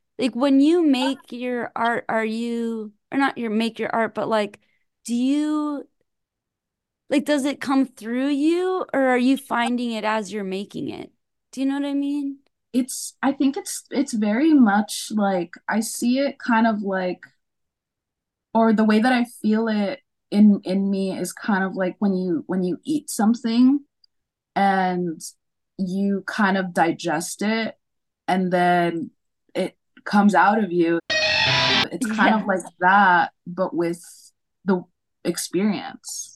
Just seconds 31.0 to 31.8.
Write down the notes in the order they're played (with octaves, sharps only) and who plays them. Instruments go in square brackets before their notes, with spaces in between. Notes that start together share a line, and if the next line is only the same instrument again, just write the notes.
[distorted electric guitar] D#5
G#5 A5
C3 B4
A3 G4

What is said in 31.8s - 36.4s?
It's kind of like that, but with the experience.